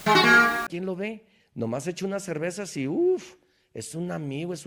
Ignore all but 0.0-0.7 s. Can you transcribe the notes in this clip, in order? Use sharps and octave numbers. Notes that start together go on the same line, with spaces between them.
G#3
F#4
A#3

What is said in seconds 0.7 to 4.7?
quién lo ve, Nomás echa unas cervezas y uff, es un amigo, es